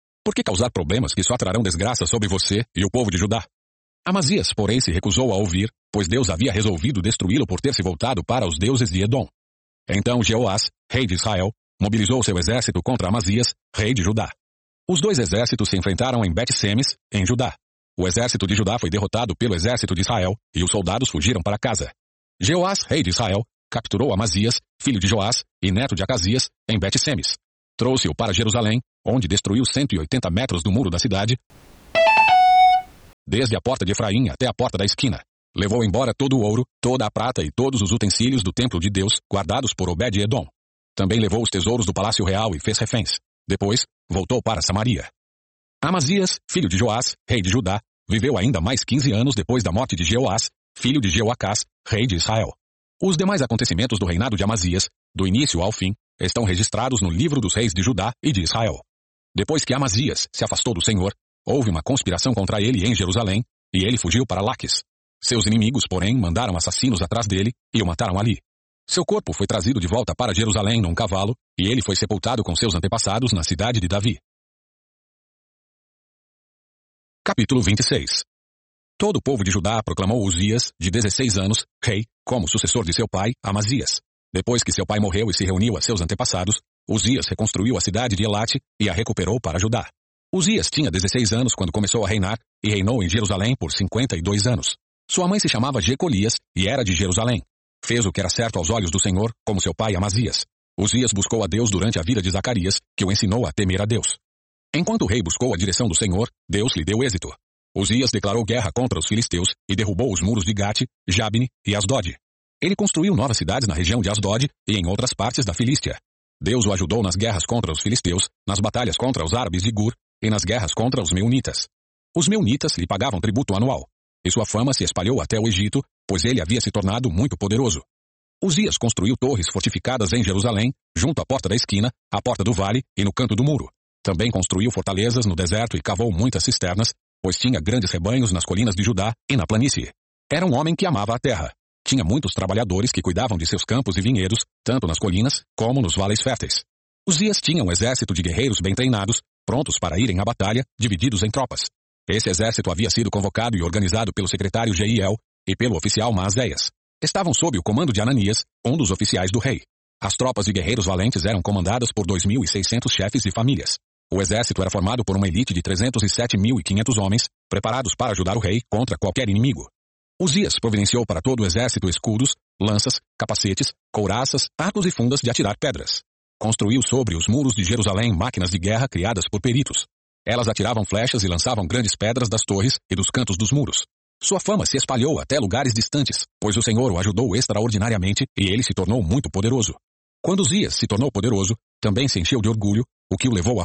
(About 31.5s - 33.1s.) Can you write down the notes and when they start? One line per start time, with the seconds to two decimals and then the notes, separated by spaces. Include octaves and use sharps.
31.95 E5
32.07 A5
32.18 A5
32.29 F#5